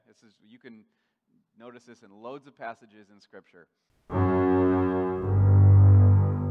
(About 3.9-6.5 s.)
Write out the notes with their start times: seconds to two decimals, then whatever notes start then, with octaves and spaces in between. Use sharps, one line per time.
4.11 F#2
5.18 G1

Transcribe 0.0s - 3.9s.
This is you can notice this in loads of passages in Scripture